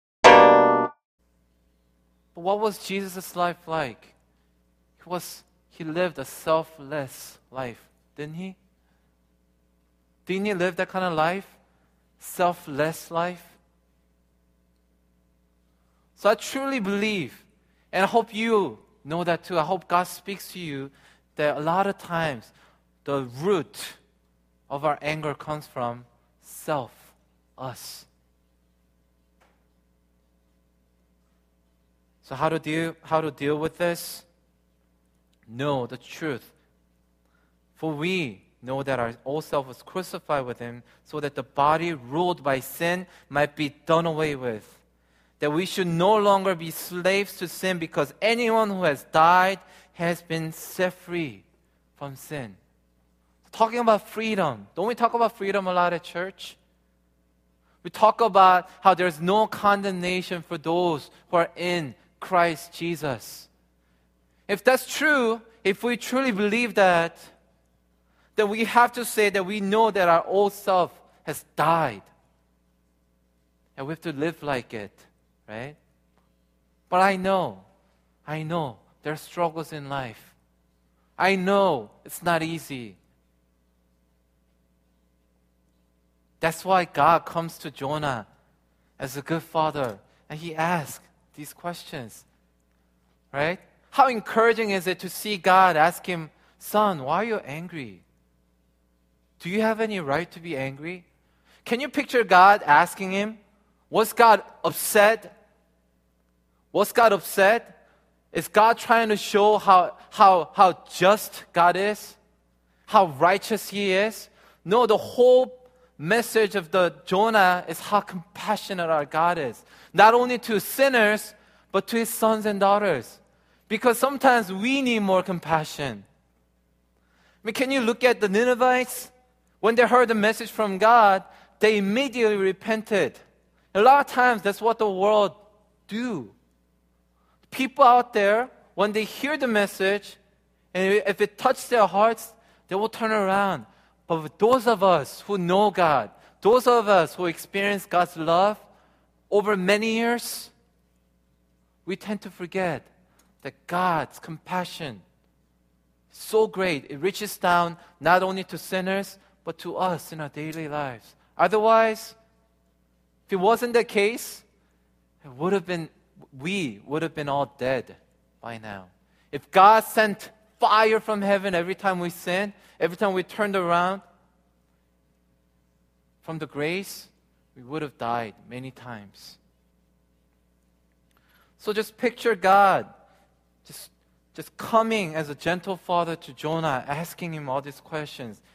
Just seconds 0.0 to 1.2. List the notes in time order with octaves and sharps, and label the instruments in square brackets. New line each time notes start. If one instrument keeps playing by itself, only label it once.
[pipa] B2 G3 A#3 D4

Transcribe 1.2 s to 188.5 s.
But what was Jesus' life like? He was he lived a selfless life, didn't he? Didn't he live that kind of life? Selfless life? So I truly believe, and I hope you know that too. I hope God speaks to you that a lot of times the root of our anger comes from self, us. So how to deal how to deal with this? Know the truth. For we know that our old self was crucified with him so that the body ruled by sin might be done away with. That we should no longer be slaves to sin because anyone who has died has been set free from sin talking about freedom. Don't we talk about freedom a lot at church? We talk about how there's no condemnation for those who are in Christ Jesus. If that's true, if we truly believe that, then we have to say that we know that our old self has died. And we have to live like it, right? But I know, I know there are struggles in life. I know it's not easy. That's why God comes to Jonah as a good father and he asks these questions. Right? How encouraging is it to see God ask him, Son, why are you angry? Do you have any right to be angry? Can you picture God asking him, Was God upset? Was God upset? Is God trying to show how, how, how just God is? How righteous He is? No, the whole message of the Jonah is how compassionate our God is. Not only to sinners, but to his sons and daughters. Because sometimes we need more compassion. I mean, can you look at the Ninevites? When they heard the message from God, they immediately repented. A lot of times, that's what the world do. People out there, when they hear the message, and if it touches their hearts, they will turn around. But those of us who know God, those of us who experience God's love over many years, we tend to forget that God's compassion is so great. It reaches down not only to sinners, but to us in our daily lives. Otherwise, if it wasn't the case, it would have been, we would have been all dead by now. If God sent fire from heaven every time we sin, every time we turned around from the grace, we would have died many times. So just picture God just, just coming as a gentle father to Jonah, asking him all these questions.